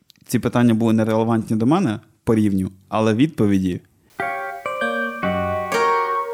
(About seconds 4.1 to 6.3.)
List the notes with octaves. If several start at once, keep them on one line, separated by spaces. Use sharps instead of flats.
G4 C#5 F5
C5 D5
A#3 C#5 G6
F#2 F#4 G4 D#5 F#5
A#4 C#5 C#6 D6 G6 A#6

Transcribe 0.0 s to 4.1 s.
ці питання були нерелевантні до мене по рівню, але відповіді